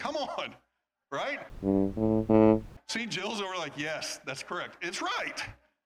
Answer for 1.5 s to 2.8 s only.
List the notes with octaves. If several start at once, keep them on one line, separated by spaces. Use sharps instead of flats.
G2
A2
A2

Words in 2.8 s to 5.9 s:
See, Jill's over like, yes, that's correct. It's right,